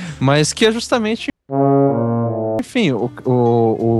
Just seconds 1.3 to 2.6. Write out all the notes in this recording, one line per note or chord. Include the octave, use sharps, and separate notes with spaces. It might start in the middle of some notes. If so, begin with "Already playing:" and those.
C#3
A#2
A2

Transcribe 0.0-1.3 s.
Mas que é justamente,